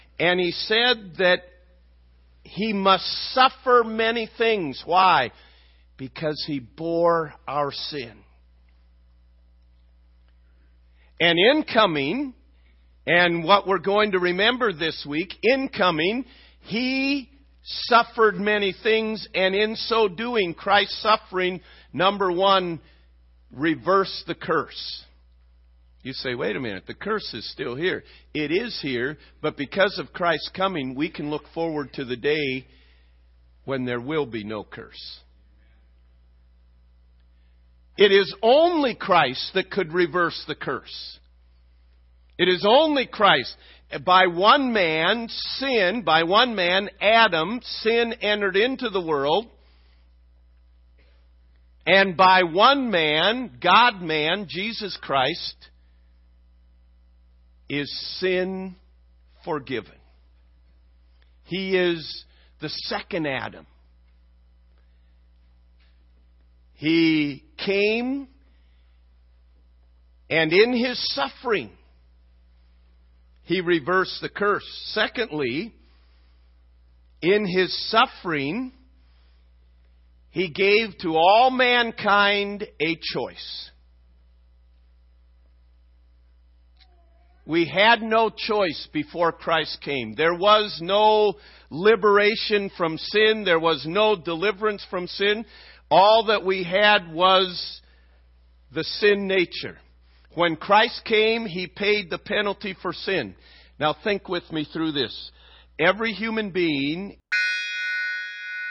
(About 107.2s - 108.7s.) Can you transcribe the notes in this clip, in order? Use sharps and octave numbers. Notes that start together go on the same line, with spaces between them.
F#6 G#6 A#6 C7 D7 D#7